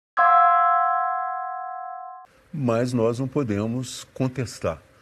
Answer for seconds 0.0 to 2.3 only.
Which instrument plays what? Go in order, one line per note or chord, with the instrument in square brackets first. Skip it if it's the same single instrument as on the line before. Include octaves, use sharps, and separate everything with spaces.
[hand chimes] F5 F#5 C6 D6 E6 G#6